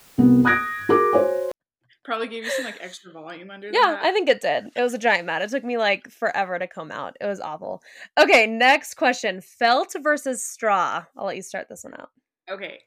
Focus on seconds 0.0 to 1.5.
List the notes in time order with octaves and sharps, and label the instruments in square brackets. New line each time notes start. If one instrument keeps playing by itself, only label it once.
[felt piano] C2 B3
D#6 F#6 G#6 A#6 D7
F#4 G#4 A#4 D6
F#4 C5 C#5 G#5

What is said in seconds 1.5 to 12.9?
probably gave you some like extra volume under yeah, that I think it did. It was a giant mat. It took me like forever to comb out. It was awful. Okay, next question: felt versus straw. I'll let you start this one out. Okay.